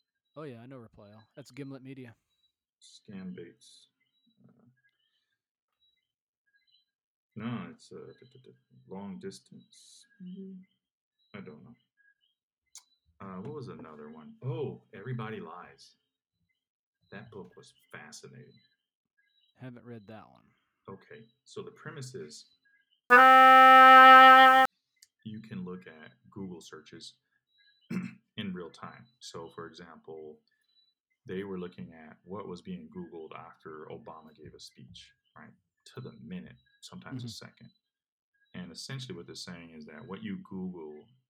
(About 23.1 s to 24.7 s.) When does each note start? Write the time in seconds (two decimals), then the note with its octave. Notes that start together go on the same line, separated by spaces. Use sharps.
23.11 B3
23.17 C4